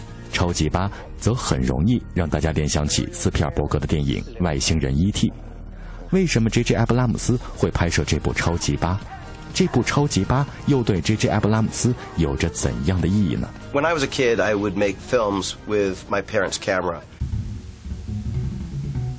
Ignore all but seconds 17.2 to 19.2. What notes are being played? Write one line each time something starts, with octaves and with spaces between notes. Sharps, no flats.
B2
G#2
A#2
G#2
F#2
E2
F#2
G#2
A#2
B2
D#3
F#3
E3
C#3
C#3
B2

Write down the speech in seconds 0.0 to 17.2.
《超级八》则很容易让大家联想起斯皮尔伯格的电影《外星人 E.T.》。为什么 J.J. 艾布拉姆斯会拍摄这部《超级八》？这部《超级八》又对 J.J. 艾布拉姆斯有着怎样的意义呢？When I was a kid, I would make films with my parents' camera,